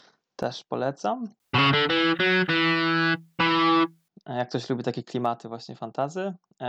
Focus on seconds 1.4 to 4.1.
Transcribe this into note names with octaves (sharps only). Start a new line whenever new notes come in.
B2
C#3
D3
E3
F#3
E3
E3